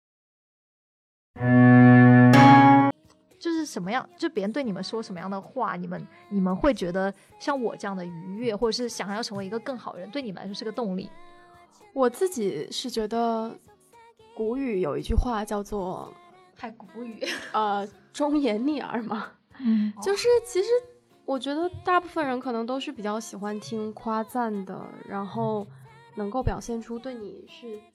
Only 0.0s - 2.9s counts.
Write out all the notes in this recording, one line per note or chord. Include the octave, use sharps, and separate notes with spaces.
B2
C#3 C#4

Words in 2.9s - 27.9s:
就是什么样，就别人对你们说什么样的话，你们你们会觉得像我这样的愉悦，或者是想要成为一个更好的人，对你们来说是个动力。我自己是觉得古语有一句话叫做。太古语，呃，忠言逆耳嘛，嗯，就是其实我觉得大部分人可能都是比较喜欢听夸赞的，然后能够表现出对你是